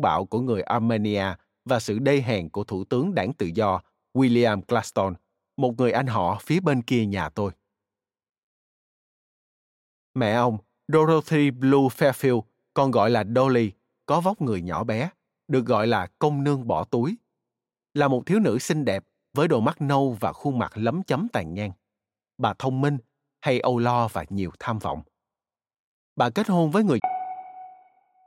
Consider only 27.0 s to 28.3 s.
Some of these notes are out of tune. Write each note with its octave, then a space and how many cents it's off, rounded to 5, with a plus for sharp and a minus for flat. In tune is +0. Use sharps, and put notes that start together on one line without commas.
F#5 +10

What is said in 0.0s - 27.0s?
bạo của người Armenia và sự đê hèn của thủ tướng đảng tự do William Glaston, một người anh họ phía bên kia nhà tôi. Mẹ ông, Dorothy Blue Fairfield, còn gọi là Dolly, có vóc người nhỏ bé, được gọi là công nương bỏ túi. Là một thiếu nữ xinh đẹp với đôi mắt nâu và khuôn mặt lấm chấm tàn nhang. Bà thông minh, hay âu lo và nhiều tham vọng. Bà kết hôn với người